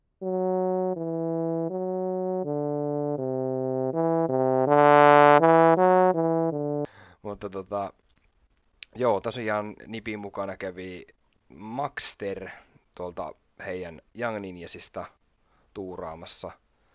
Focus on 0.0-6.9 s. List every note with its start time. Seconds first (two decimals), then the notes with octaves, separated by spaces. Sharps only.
0.23 F#3
0.96 E3
1.70 F#3
2.45 D3
3.18 C3
3.93 E3
4.29 C3
4.67 D3
5.41 E3
5.77 F#3
6.15 E3
6.52 D3